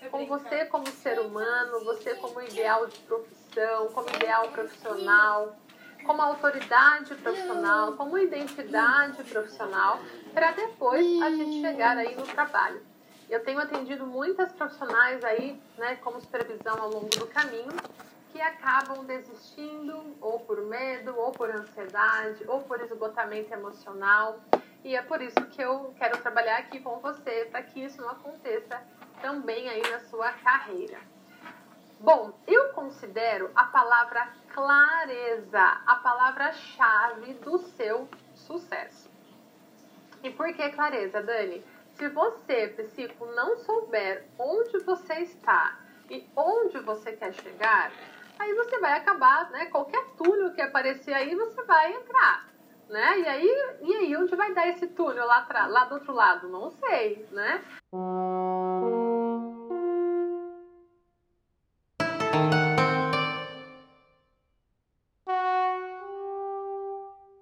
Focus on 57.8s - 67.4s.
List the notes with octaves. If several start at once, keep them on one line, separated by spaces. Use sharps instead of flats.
F#3
A#3
F4
E4
A4
D#3
F#5
C4
D5
F#4
G4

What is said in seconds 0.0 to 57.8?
Com você como ser humano, você como ideal de profissão, como ideal profissional, como autoridade profissional, como identidade profissional, para depois a gente chegar aí no trabalho. Eu tenho atendido muitas profissionais aí, né, como supervisão ao longo do caminho, que acabam desistindo ou por medo, ou por ansiedade, ou por esgotamento emocional. E é por isso que eu quero trabalhar aqui com você, para que isso não aconteça também aí na sua carreira. Bom, eu considero a palavra clareza a palavra-chave do seu sucesso. E por que clareza, Dani? Se você, psico, não souber onde você está e onde você quer chegar, aí você vai acabar, né? Qualquer túnel que aparecer aí, você vai entrar. Né? E aí, e aí, onde vai dar esse túnel lá, lá do outro lado? Não sei, né?